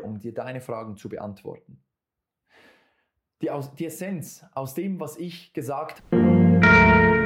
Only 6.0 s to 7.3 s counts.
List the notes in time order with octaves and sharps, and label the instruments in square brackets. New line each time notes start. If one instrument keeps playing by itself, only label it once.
[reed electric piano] G2 F3 [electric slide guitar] A#3
[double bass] C#2 [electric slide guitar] A3 [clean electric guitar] A#4